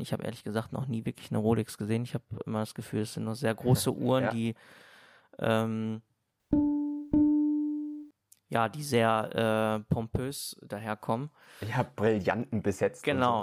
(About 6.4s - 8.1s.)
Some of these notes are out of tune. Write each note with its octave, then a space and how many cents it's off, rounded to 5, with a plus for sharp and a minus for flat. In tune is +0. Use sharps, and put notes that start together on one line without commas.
D4 -10
D4 +25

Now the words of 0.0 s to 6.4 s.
Ich habe ehrlich gesagt noch nie wirklich eine Rolex gesehen. Ich habe immer das Gefühl, es sind nur sehr große Uhren, ja. die ähm,